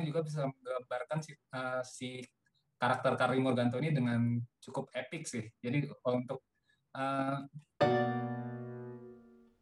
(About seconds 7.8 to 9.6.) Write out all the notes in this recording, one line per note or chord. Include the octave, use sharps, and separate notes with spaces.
B2 A#3 D5 F#5 A6